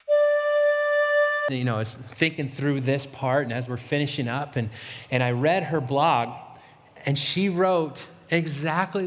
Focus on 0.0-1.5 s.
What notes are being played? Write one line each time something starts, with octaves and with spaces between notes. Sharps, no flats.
D5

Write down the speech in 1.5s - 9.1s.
you know, I was thinking through this part and as we're finishing up and, and I read her blog and she wrote exactly